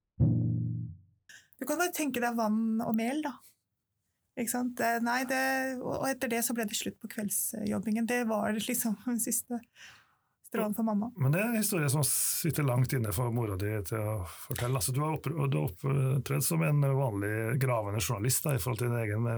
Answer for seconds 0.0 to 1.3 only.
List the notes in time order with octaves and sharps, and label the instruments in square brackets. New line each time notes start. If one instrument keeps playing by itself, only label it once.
[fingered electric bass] F#2 A#2 D3 E3